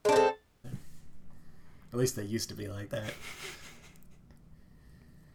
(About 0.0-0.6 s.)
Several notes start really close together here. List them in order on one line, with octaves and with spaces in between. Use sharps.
G#3 D4 C4 A4